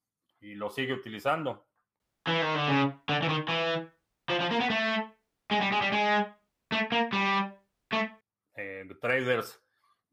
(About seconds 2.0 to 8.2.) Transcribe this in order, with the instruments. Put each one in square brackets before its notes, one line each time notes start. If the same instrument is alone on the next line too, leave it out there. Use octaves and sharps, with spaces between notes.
[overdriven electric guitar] E3
D#3
D3
C#3
D3
E3
D#3
E3
F3
F3
A#3
B3
A3
G#3
G3
G#3
G3
G#3
A3
A#3
G3
A3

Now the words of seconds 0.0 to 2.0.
lo sigue utilizando.